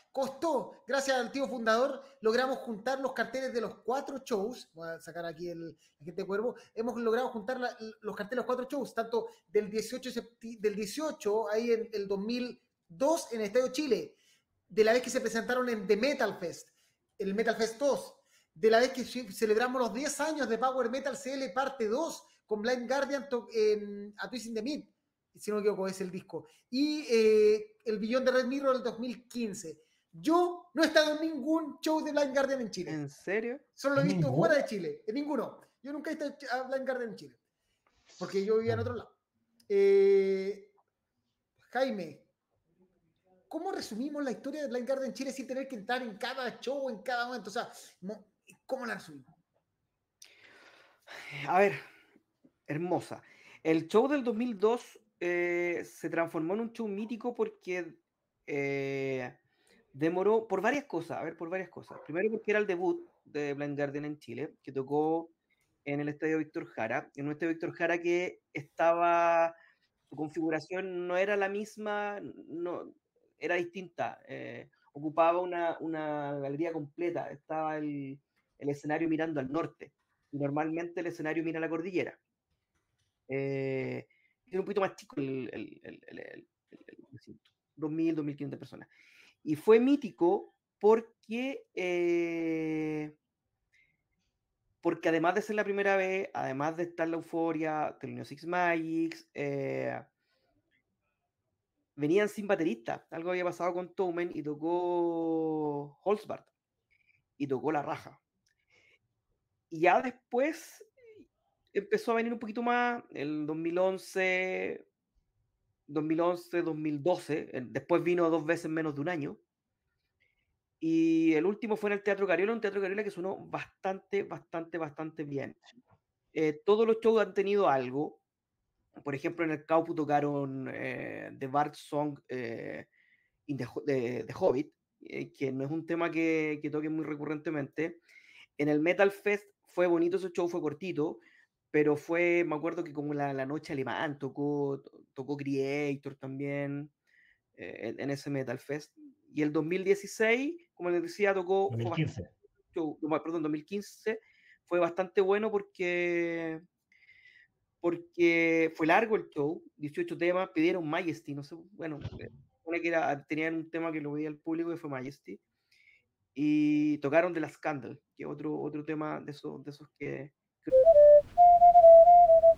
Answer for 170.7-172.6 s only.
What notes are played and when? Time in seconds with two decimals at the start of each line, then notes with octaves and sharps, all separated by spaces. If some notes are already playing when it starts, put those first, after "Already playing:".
170.72 C5
170.85 E5
170.94 D5
171.38 F5
171.60 F5
171.74 F5
171.82 E5
172.05 F5
172.27 E5
172.42 E5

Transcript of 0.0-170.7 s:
Costó, gracias al tío fundador, logramos juntar los carteles de los cuatro shows. Voy a sacar aquí el, la gente de Cuervo. Hemos logrado juntar los carteles de los cuatro shows, tanto del 18, de septi- del 18 ahí en el dos en el Estadio Chile, de la vez que se presentaron en The Metal Fest, el Metal Fest 2, de la vez que celebramos los 10 años de Power Metal CL parte 2 con Blind Guardian en A Twist in the si no me equivoco, es el disco, y eh, el Billón de Red Mirror del 2015. Yo no he estado en ningún show de Blind Guardian en Chile. ¿En serio? Solo lo he visto fuera de Chile, en ninguno. Yo nunca he visto a Blind Guardian en Chile, porque yo vivía en otro lado. Eh, Jaime, ¿cómo resumimos la historia de Blind Guardian en Chile sin tener que entrar en cada show, en cada momento? O sea, ¿cómo la resumimos? A ver, hermosa. El show del 2002 eh, se transformó en un show mítico porque eh, demoró por varias cosas. A ver, por varias cosas. Primero porque era el debut de Blind Guardian en Chile, que tocó en el estadio Víctor Jara, en un estadio Víctor Jara que estaba, su configuración no era la misma, no, era distinta, eh, ocupaba una, una, galería completa, estaba el, el, escenario mirando al norte, y normalmente el escenario mira la cordillera. Eh, era un poquito más chico el, el, el 2.000, 2.500 personas. Y fue mítico porque eh, porque además de ser la primera vez, además de estar la euforia, Telonio Six Magics, eh, venían sin baterista. Algo había pasado con Tomen y tocó Holzbart y tocó la raja. Y ya después empezó a venir un poquito más, el 2011, 2011, 2012, después vino dos veces menos de un año. Y el último fue en el Teatro Cariola, un Teatro Cariola que sonó bastante, bastante, bastante bien. Eh, todos los shows han tenido algo. Por ejemplo, en el Caupu tocaron eh, The Bard Song eh, de, Hobbit, que no es un tema que, que toque muy recurrentemente. En el Metal Fest fue bonito ese show, fue cortito, pero fue, me acuerdo que como la, la noche alemán tocó, tocó Creator también en, en, ese Metal Fest. Y el 2016 como les decía, tocó... 2015. Fue perdón, 2015 fue bastante bueno porque porque fue largo el show, 18 temas, pidieron Majesty, no sé, bueno, que era, tenían un tema que lo veía el público y fue Majesty, y tocaron de la Scandal, que otro, otro tema de esos, de esos que, que